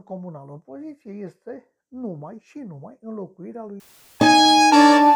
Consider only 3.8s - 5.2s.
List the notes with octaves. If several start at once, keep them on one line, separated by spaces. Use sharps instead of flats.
D#4 G#5
D4 A#4 C#5 D5 A5